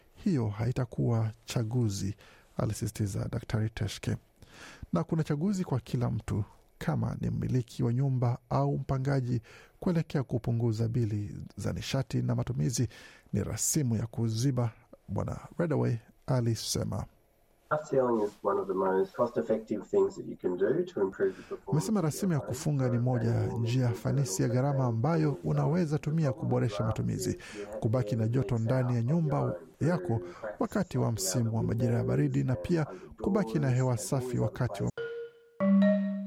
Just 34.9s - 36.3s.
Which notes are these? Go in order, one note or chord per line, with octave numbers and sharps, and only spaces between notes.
A#4
G3
D#5